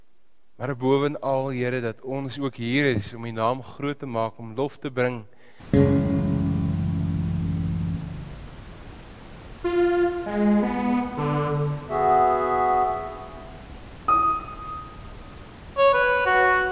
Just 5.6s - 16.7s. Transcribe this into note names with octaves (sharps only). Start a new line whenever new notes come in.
A1 F#2 C#3 G#3
F4
G#3
B3
D3
B3 F#4 G#4 E5
D#6
C#5
B4
F#4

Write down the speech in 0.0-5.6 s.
Maar bovenal Here dat ons ook hier is om U naam groot te maak, om lof te bring